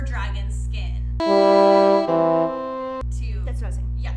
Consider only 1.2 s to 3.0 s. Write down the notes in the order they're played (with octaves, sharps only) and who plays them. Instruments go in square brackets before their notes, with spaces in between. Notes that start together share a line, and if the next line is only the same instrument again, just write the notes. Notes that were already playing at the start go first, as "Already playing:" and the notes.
Already playing: [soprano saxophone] E4
[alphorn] G3
[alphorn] E3 [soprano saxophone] C4